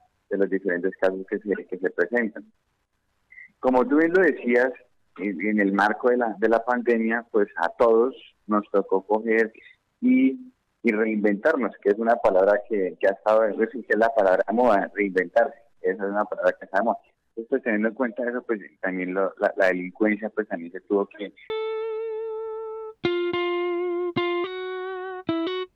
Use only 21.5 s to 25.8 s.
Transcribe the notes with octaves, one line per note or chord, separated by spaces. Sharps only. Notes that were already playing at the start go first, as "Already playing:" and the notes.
Already playing: A4
F4
F4
F4
F#4
E4
F#4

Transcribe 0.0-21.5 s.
de los diferentes casos que se, que se presentan. Como tú bien lo decías, en, el marco de la, de la pandemia, pues a todos nos tocó coger y, y reinventarnos, que es una palabra que, que ha estado, es la palabra moda, reinventarse, esa es una palabra que moda. Pues teniendo en cuenta eso, pues también la, la, delincuencia pues también se tuvo que